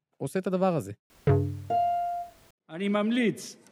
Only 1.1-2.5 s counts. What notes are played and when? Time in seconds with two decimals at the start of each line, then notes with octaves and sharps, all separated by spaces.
1.27 G2 C#3
1.70 F5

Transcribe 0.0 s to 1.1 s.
עושה את הדבר הזה.